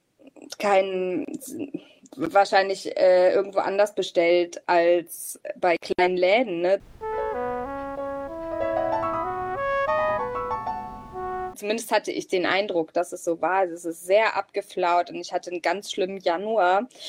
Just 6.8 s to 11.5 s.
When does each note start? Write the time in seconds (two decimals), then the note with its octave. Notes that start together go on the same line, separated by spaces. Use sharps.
7.02 A4
7.12 B4
7.18 C#5
7.34 B3 B4
7.65 C#4
7.97 C#4 C#5
8.29 E4
8.51 D#5
8.60 C#5 E5
8.76 D#5 F#5
8.92 F#5 A5
9.03 C#6 E6
9.13 B5 D#6
9.24 F#4
9.56 C#5
9.87 D#5 A5 C#6
9.98 G#5 B5
10.09 G#5 B5
10.19 B4 A5 C#6
10.35 C#6 E6
10.51 A5 C#6
10.66 F#5 A5
11.14 F#4